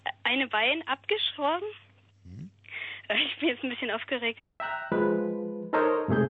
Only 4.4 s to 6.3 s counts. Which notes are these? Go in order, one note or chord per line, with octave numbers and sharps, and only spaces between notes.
E5 G5 A#5 F#6
F3 G#3 B4
D#4 A4 A#4 C5 C#5 D#5
G#2 C3 A3 G#4 G6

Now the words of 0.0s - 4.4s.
eine Bein abgeschworen. Äh, Ich bin jetzt ein bisschen aufgeregt.